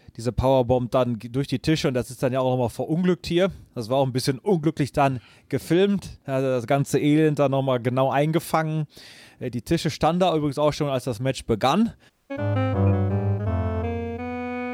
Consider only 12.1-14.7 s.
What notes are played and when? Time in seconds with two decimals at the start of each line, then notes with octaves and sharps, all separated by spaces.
12.30 C#4
12.38 G#2 D4
12.56 C4
12.74 G2 F#3
12.86 F3
12.92 F#3
13.10 G#2 G3
13.39 G#3
13.46 F2 A3
13.83 A#3
14.18 B3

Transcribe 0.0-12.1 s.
diese Powerbomb dann durch die Tische und das ist dann ja auch nochmal verunglückt hier. Das war auch ein bisschen unglücklich dann gefilmt. Also das ganze Elend dann nochmal genau eingefangen. Äh, Die Tische standen da übrigens auch schon, als das Match begann.